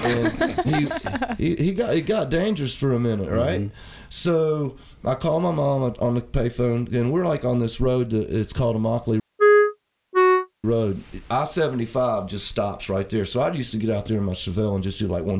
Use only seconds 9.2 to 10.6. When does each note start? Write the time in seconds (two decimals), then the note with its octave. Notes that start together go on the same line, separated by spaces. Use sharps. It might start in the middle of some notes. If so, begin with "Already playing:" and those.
9.41 G#4
10.16 F#4